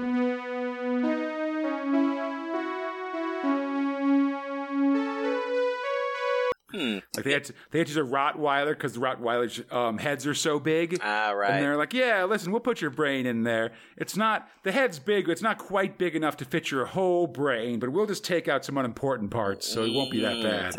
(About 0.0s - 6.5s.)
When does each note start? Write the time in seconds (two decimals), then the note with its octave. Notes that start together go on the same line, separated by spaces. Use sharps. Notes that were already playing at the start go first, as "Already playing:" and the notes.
Already playing: B3
0.13 B3
1.03 D#4
1.63 C#4
1.93 E4
2.23 E4
2.53 F#4
3.13 E4
3.43 C#4
3.74 C#4
4.04 C#4
4.94 A4
5.23 B4
5.54 B4
5.83 C#5
6.14 B4